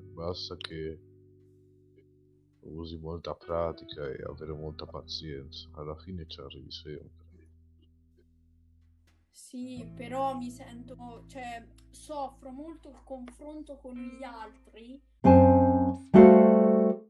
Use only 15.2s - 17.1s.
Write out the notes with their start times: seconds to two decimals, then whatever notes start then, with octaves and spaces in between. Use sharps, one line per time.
15.24 F#2 C4 C5 G#5 A5
16.14 G3 A3 F#4 A4 C5 F5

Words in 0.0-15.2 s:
Basta che usi molta pratica e avere molta pazienza. Alla fine ci arrivi sempre. Sì, però mi sento, cioè, soffro molto il confronto con gli altri,